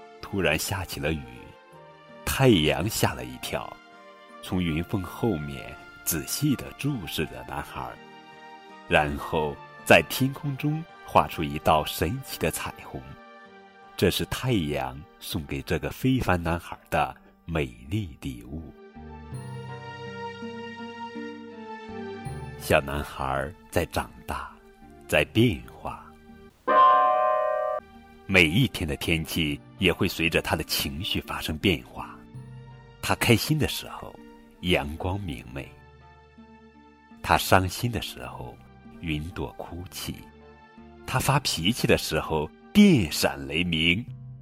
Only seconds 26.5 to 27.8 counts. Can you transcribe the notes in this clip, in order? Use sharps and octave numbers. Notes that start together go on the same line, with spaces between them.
C5 D5 D#5 F#5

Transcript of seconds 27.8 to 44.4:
每一天的天气也会随着他的情绪发生变化。他开心的时候，阳光明媚；他伤心的时候，云朵哭泣；他发脾气的时候，电闪雷鸣；